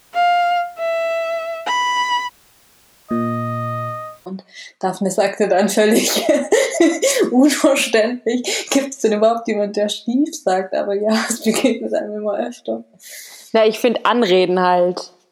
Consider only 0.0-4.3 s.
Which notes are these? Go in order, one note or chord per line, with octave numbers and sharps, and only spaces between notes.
F5
E5
B5
A#2 D#5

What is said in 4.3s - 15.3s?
Und Daphne sagte dann völlig unverständlich, gibt es denn überhaupt jemand, der Stief sagt? Aber ja, es begegnet einem immer öfter. Na, ich finde Anreden halt.